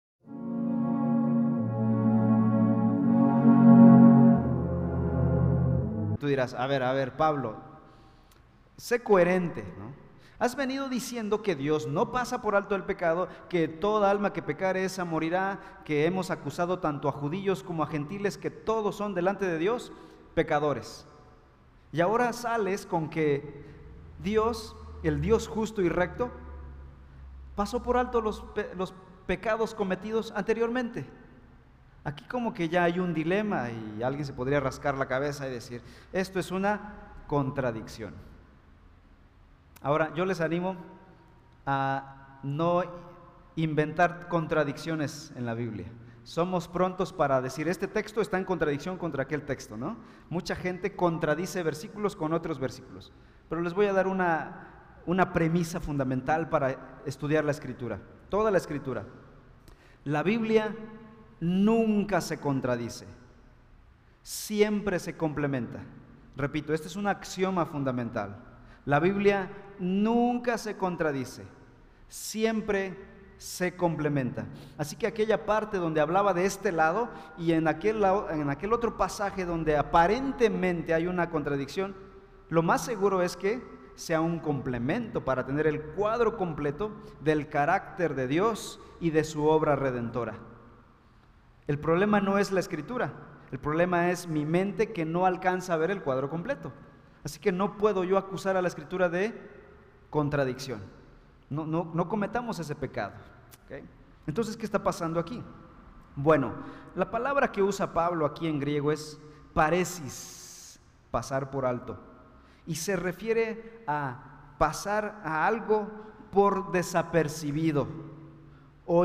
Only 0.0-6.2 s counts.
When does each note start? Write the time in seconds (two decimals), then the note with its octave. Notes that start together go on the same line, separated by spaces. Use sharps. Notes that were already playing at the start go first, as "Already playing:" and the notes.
0.24 D3 F3 A#3 C#4
1.64 A#2 F#3 A3 C#4
3.03 C#3 F#3 A#3 C#4
4.42 E2 C3 F3
5.82 G#2 E3 A3